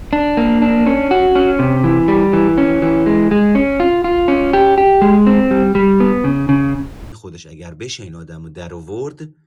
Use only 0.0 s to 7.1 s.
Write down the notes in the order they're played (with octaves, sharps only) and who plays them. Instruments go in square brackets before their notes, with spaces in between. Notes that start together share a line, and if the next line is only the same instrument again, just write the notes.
[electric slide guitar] D4
A#3
D4
C#4
F#4
C#4
C3
E3
G3
E3
C#4
E3
G#3
G#3
C#4
F4
F4
C#4
G4
G4
G#3
C4
G3
G3
B3
C#3
C#3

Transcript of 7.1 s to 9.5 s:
خودش اگر بشه این آدم رو در آورد